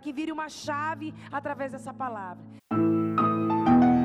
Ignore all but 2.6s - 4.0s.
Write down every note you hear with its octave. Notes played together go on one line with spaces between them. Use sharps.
A2 E3 E6
A2 E3 D#6
A5
E2 B2 G5
F#5